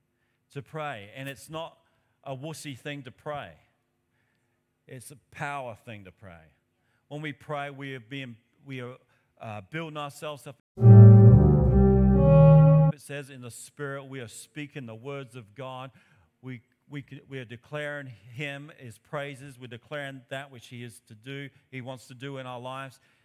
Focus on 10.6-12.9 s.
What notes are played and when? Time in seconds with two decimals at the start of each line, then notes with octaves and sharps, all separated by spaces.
10.79 A2 G3
11.28 D2
11.65 C2 G3
12.12 D#3 C#4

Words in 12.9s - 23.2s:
It says in the spirit, we are speaking the words of God. We we, we are declaring Him, His praises. We're declaring that which He is to do, He wants to do in our lives,